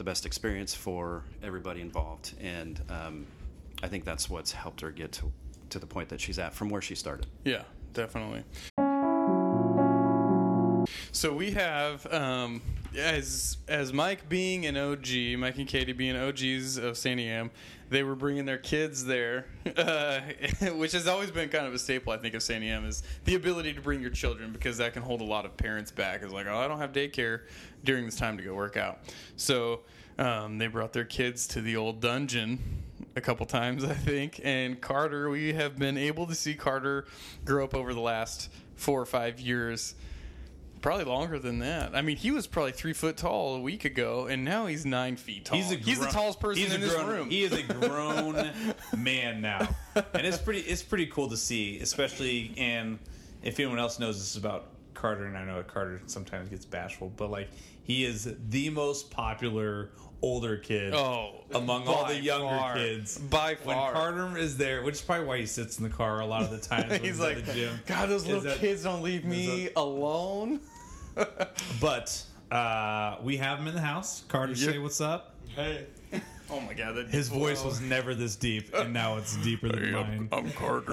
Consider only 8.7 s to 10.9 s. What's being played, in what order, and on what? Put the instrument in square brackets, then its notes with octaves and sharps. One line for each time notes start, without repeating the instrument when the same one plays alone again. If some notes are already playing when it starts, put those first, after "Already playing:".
[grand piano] C#4
E4
F#3
A#2
C#4
E4
F#3
A#2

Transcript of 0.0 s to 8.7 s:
best experience for everybody involved, and um, I think that's what's helped her get to to the point that she's at from where she started. Yeah, definitely.